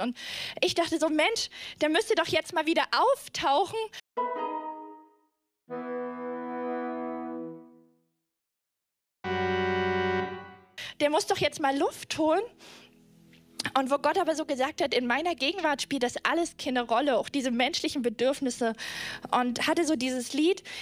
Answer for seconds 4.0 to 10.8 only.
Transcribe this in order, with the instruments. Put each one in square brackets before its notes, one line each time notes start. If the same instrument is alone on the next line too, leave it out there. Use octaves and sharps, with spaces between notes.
[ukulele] B4 E5 B5
D#4 G#4 D#5 A#5
[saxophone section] E3 B3
[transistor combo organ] F#2 G3 F#4 B5